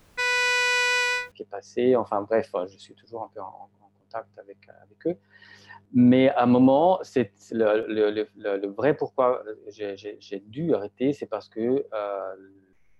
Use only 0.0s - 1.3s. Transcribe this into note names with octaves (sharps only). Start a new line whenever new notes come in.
B4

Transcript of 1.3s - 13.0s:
qui est passé. Enfin bref, je suis toujours un peu en, contact avec, avec eux. Mais à un moment, c'est le, le, le, vrai pourquoi j'ai dû arrêter, c'est parce que euh,